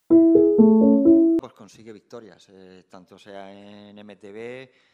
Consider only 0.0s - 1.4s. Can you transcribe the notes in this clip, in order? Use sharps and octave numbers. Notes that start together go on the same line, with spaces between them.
E4
G#4
A3
C#4
E4